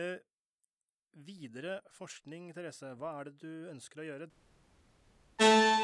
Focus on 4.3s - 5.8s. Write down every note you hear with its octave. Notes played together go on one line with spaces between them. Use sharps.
A3 A5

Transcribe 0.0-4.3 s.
Videre forskning, Therese. Hva er det du ønsker å gjøre?